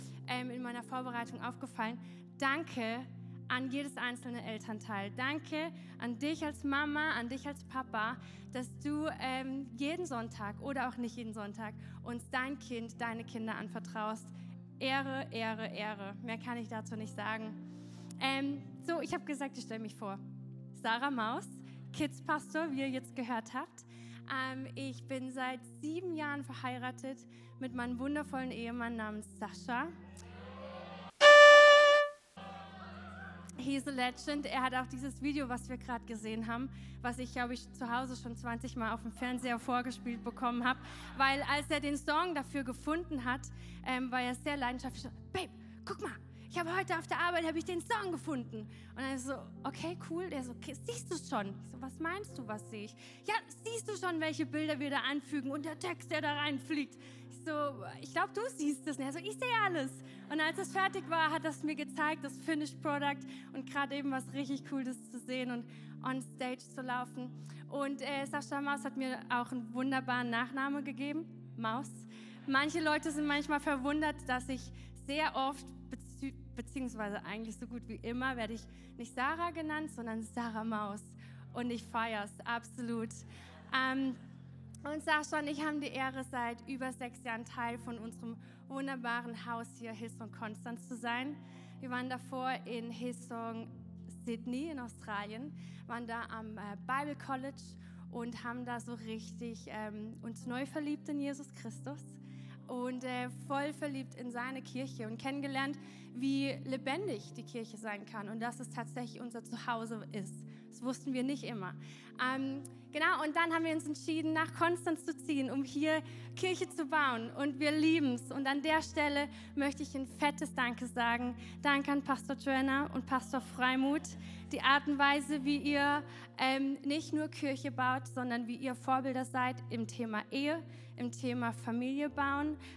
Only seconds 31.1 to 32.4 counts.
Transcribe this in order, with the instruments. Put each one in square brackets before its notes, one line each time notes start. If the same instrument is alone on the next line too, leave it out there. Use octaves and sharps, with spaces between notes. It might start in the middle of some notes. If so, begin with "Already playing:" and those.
[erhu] D5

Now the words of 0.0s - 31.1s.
ähm, in meiner Vorbereitung aufgefallen. Danke an jedes einzelne Elternteil. Danke an dich als Mama, an dich als Papa, dass du ähm, jeden Sonntag oder auch nicht jeden Sonntag uns dein Kind, deine Kinder anvertraust. Ehre, Ehre, Ehre. Mehr kann ich dazu nicht sagen. Ähm, so, ich habe gesagt, ich stelle mich vor. Sarah Maus Kids-Pastor, wie ihr jetzt gehört habt. Ähm, ich bin seit sieben Jahren verheiratet mit meinem wundervollen Ehemann namens Sascha.